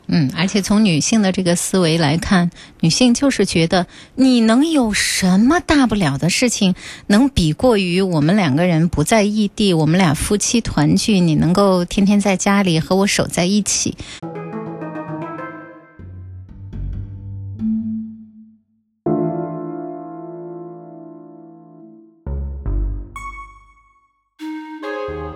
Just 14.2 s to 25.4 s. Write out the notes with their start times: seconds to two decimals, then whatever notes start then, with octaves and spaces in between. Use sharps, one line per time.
14.23 E3
14.35 G#4
14.53 A3
14.66 E3
14.82 D#4
14.95 D#4
15.08 D#3
15.22 E4
15.38 C5
15.99 F#2
16.49 G2
16.73 F#1
16.93 G2
17.59 A3
19.06 E3 A3 D4 E4 F4
22.27 C#2
22.66 G1
23.16 C#6
24.40 D#4
24.83 G#4 C5 C#5 G#5
25.08 D#2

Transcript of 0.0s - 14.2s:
嗯，而且从女性的这个思维来看，女性就是觉得你能有什么大不了的事情，能比过于我们两个人不在异地，我们俩夫妻团聚，你能够天天在家里和我守在一起，